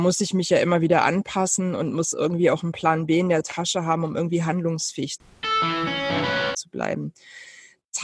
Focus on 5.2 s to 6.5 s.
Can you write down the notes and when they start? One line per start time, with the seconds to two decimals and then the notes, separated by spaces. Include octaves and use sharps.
5.44 A4
5.62 E3
5.87 C#4
6.11 G2 E3
6.24 C#4 B4